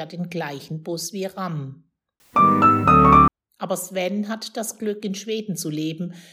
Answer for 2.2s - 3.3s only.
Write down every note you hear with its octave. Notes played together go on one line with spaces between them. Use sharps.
G#2 D#3 G3 B3 D6
E6
D2 D3 F#3 A3 C4 D#6
C#6
D6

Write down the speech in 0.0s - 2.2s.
ja den gleichen Bus wie Ram.